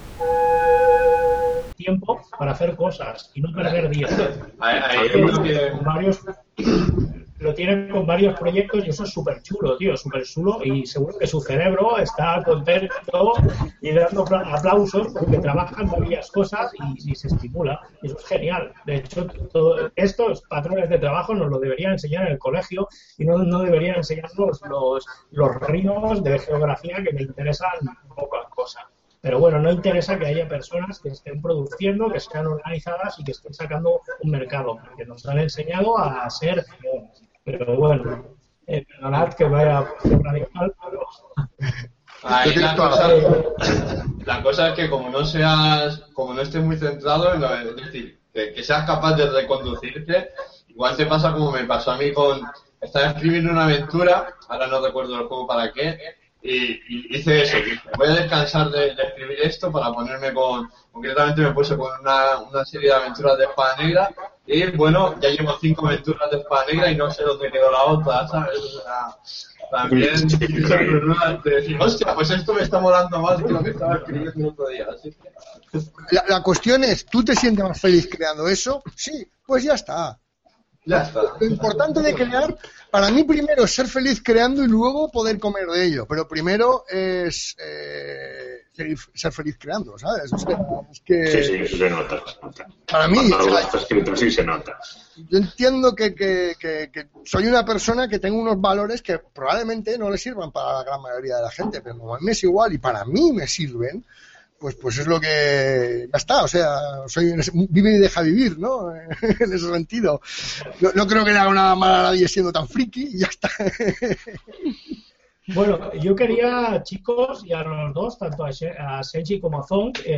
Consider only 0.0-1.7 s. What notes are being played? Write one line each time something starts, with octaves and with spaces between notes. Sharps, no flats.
B4 G#5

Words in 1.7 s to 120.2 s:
tiempo para hacer cosas y no perder días. Varios lo tiene con varios proyectos y eso es súper chulo, tío, súper chulo y seguro que su cerebro está contento y dando apla- aplausos porque trabaja en varias cosas y, se estimula. Y eso es genial. De hecho, todo- estos patrones de trabajo nos lo deberían enseñar en el colegio y no, no deberían enseñarnos los, los ríos de geografía que me interesan pocas cosas. Pero bueno, no interesa que haya personas que estén produciendo, que sean organizadas y que estén sacando un mercado, porque nos han enseñado a ser. Pero bueno, eh, perdonad que vaya a ser radical, pero Ahí la, cosa, la la cosa es que como no seas, como no estés muy centrado en lo, es decir, que, que seas capaz de reconducirte, igual te pasa como me pasó a mí con, estaba escribiendo una aventura, ahora no recuerdo el juego para qué, y, y hice eso, dije, voy a descansar de, de escribir esto para ponerme con, concretamente me puse con una, una serie de aventuras de espada negra, y bueno, ya llevo cinco aventuras de espada negra y no sé dónde quedó la otra, ¿sabes? O sea, también de decir, hostia, pues esto me está molando más que lo que estaba escribiendo el otro día. Así que... la, la cuestión es, ¿tú te sientes más feliz creando eso? Sí, pues ya está. Lo importante de crear, para mí primero es ser feliz creando y luego poder comer de ello. Pero primero es eh, ser, ser feliz creando, ¿sabes? Es que Sí, sí, eso se nota. se nota. para mí, Cuando o algo sea, está escrito así se nota. yo entiendo que, que- que- que soy una persona que tengo unos valores que probablemente no le sirvan para la gran mayoría de la gente, pero como a mí me es igual y para mí me sirven, pues pues es lo que ya está, o sea, soy vive y deja vivir, ¿no? en ese sentido. No, creo que le haga nada mal a nadie siendo tan friki y ya está. Bueno, yo quería, chicos, y a los dos, tanto a, Senji como a Zong, eh,